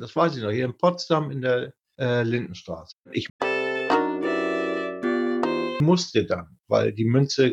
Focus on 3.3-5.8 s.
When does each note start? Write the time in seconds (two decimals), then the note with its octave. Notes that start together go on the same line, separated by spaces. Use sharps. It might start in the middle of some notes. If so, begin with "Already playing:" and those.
3.42 C3 G3 A4 A5
3.90 F#2 D4 D#4 F#4 A#4
4.23 E4 G4 B4 D5 E5
5.03 B3 F4 G4 D5
5.43 E2 D#4 C5